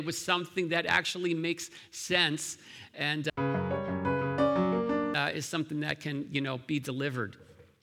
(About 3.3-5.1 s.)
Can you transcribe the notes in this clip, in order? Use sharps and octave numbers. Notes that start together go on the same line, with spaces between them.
C#3 B4
F#2
G3 C#5
F#2
C#3 B4
C#3
C#4 D5
F#3
A#3
D4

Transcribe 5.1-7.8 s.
uh, is something that can, you know, be delivered.